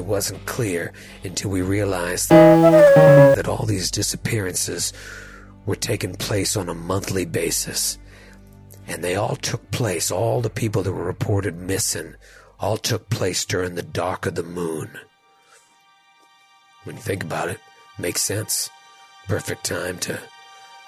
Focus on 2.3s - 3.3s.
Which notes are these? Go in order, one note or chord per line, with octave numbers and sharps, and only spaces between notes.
E3 D#5
E5
D#5
D5
C#5
D#3
D3
C#3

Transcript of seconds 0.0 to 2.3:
wasn't clear until we realized